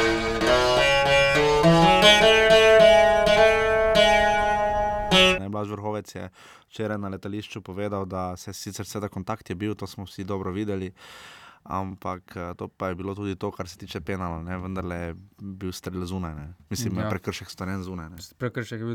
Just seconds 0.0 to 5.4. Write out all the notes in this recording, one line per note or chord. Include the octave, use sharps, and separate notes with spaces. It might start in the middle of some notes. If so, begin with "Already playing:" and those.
Already playing: A2
A2
B2
C#3
C#3
D3
E3
F#3
G#3
A3
A3
G#3
G#3
A3
G#3
F#3